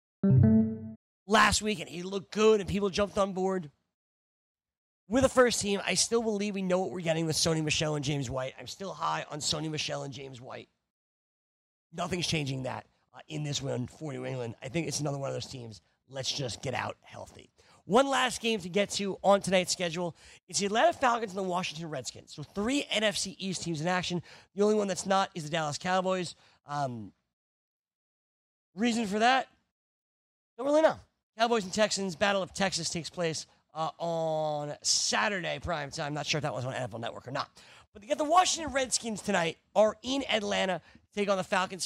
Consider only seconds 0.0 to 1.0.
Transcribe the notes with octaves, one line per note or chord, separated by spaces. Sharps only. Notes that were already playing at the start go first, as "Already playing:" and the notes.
G3
C3
G2
A3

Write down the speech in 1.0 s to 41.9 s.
last week, and he looked good, and people jumped on board. With the first team, I still believe we know what we're getting with Sony Michel and James White. I'm still high on Sony Michel and James White. Nothing's changing that uh, in this win for New England. I think it's another one of those teams. Let's just get out healthy. One last game to get to on tonight's schedule. It's the Atlanta Falcons and the Washington Redskins. So three NFC East teams in action. The only one that's not is the Dallas Cowboys. Um, reason for that? Don't really know. Cowboys and Texans, Battle of Texas takes place uh, on Saturday prime time. Not sure if that was on NFL Network or not. But get the Washington Redskins tonight are in Atlanta to take on the Falcons.